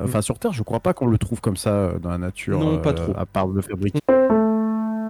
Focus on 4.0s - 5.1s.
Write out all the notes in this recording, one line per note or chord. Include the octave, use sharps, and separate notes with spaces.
C4
A3